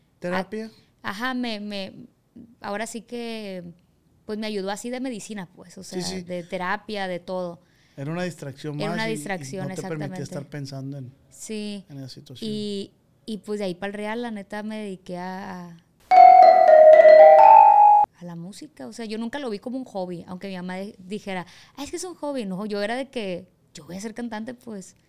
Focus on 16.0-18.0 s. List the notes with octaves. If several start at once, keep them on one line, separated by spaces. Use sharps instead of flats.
F#5
F5
E5
D#5
E5
D#5
E5
G5
A5
G#5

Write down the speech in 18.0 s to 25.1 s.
a la música. O sea, yo nunca lo vi como un hobby, aunque mi mamá de- dijera, ah, es que es un hobby. No, yo era de que yo voy a ser cantante, pues.